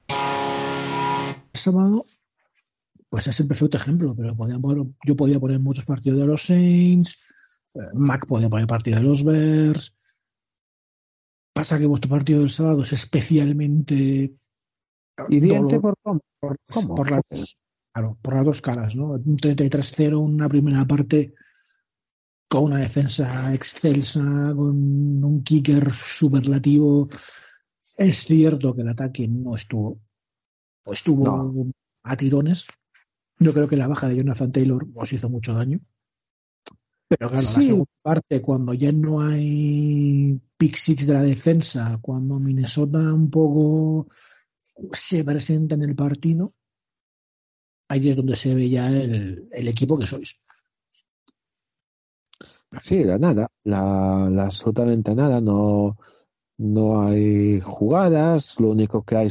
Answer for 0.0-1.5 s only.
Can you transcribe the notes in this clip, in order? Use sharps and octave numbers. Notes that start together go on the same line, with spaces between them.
C#3 F3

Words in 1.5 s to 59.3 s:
sábado, pues es el perfecto ejemplo, pero podía poner- yo podía poner muchos partidos de los Saints, eh, Mac podía poner partido de los Bears. Pasa que vuestro partido del sábado es especialmente Hiriente por cómo. Por, cómo. por las, claro, por las dos caras, ¿no? Un 33-0, una primera parte con una defensa excelsa, con un kicker superlativo. Es cierto que el ataque no estuvo, o estuvo No. a tirones. Yo creo que la baja de Jonathan Taylor os hizo mucho daño. Pero claro, la segunda parte, cuando ya no hay pick six de la defensa, cuando Minnesota un poco se presenta en el partido, ahí es donde se ve ya el, el equipo que sois. Sí, la nada, la, absolutamente nada, no, no hay jugadas, lo único que hay